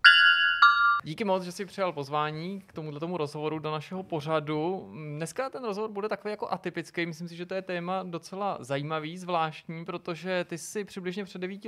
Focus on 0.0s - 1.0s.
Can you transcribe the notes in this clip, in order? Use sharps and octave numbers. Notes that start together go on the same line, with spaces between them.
F6 F#6 G#6 F7 F#7
D6 F6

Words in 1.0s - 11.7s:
Díky moc, že jsi přijal pozvání k tomuto tomu rozhovoru do našeho pořadu. Dneska ten rozhovor bude takový jako atypický. Myslím si, že to je téma docela zajímavý, zvláštní, protože ty jsi přibližně před devíti